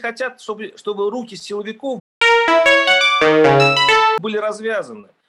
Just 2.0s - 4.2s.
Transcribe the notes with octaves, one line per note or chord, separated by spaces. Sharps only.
A#4
E4
C#5
F#5
D6
D#3
C#3
E6
B5
A4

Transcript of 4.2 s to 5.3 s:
были развязаны.